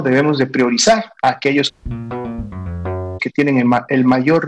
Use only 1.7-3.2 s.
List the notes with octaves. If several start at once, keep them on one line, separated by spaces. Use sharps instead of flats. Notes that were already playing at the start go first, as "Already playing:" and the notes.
B2
A#2
B2
A#2
G#2
F#2
F2
F#2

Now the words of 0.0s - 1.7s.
debemos de priorizar a aquellos